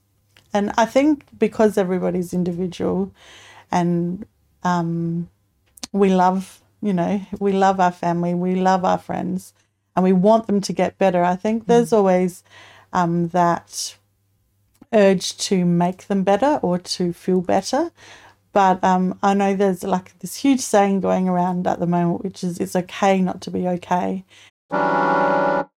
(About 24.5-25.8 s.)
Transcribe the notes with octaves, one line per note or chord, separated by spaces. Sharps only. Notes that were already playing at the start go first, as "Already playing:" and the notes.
E3 F#3 G3 C#4 D4